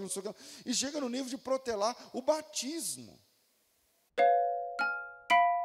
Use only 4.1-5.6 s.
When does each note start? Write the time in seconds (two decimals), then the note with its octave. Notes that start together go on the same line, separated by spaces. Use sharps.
4.18 B4 C#5 F5
4.79 G#5 F6
5.30 F5 B5 B6 D7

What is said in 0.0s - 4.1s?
não sei o que. E chega no nível de protelar o batismo.